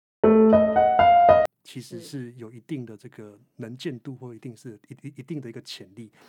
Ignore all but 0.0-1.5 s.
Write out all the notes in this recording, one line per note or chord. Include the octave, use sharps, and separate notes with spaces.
A3
D#5
F#5
F5
D#5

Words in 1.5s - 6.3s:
其实是有一定的这个能见度，或一定是一一一定的一个潜力。